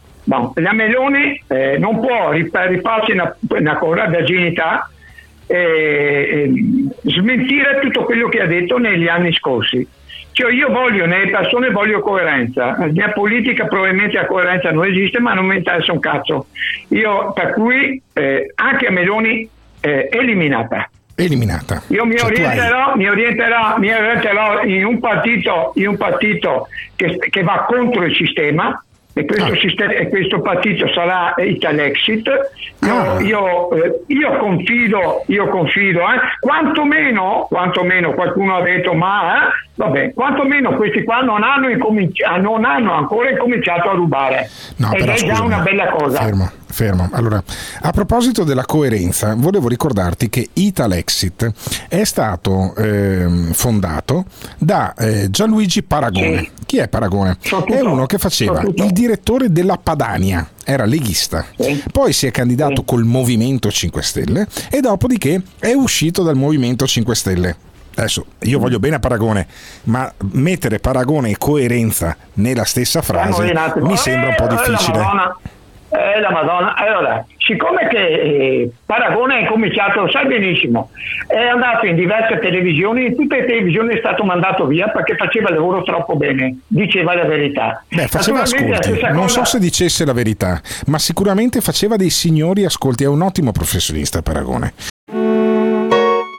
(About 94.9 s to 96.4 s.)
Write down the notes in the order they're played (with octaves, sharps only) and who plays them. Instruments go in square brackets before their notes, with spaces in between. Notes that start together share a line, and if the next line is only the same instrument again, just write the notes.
[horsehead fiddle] A3 [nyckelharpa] F#4
[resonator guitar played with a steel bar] F#4 A#4 C#5 [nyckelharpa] C#6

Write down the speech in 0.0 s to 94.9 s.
no, la Meloni eh, non può rifarsi una, una cosa virginità e, e smentire tutto quello che ha detto negli anni scorsi. Cioè io voglio, nelle persone voglio coerenza, la mia politica probabilmente la coerenza non esiste ma non mi interessa un cazzo. Io per cui eh, anche a Meloni eh, eliminata. Eliminata. Io mi, Cioè, tu hai- orienterò, mi, orienterò, mi orienterò in un partito, in un partito che, che va contro il sistema. E questo, Ah. sistema- e questo partito sarà Italexit. Io, Ah. io, eh, io confido, io confido eh, quantomeno, quantomeno qualcuno ha detto, ma eh, vabbè, quantomeno questi qua non hanno, incominci- non hanno ancora incominciato a rubare. No, Ed è già una bella cosa. Fermo, fermo. Allora, a proposito della coerenza, volevo ricordarti che Italexit è stato ehm, fondato da eh, Gianluigi Paragone. Chi è Paragone? È uno che faceva il direttore della Padania, era leghista. Poi si è candidato col Movimento 5 Stelle e dopodiché è uscito dal Movimento 5 Stelle. Adesso io voglio bene a Paragone, ma mettere Paragone e coerenza nella stessa frase mi sembra un po' Eh, difficile. Eh, la Madonna. Allora, siccome che eh, Paragone è cominciato, lo sai benissimo, è andato in diverse televisioni, in tutte le televisioni è stato mandato via perché faceva il lavoro troppo bene, diceva la verità. Beh, faceva ascolti, non cosa- so se dicesse la verità, ma sicuramente faceva dei signori ascolti, è un ottimo professionista Paragone.